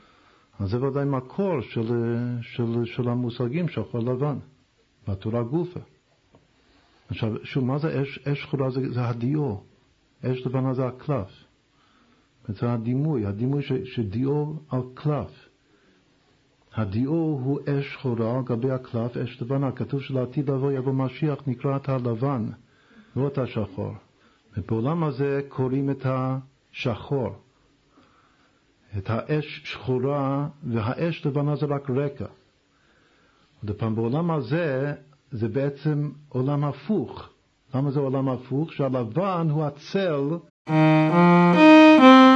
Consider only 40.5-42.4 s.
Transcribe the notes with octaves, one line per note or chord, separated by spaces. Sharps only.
D#3
F3
D#4
C4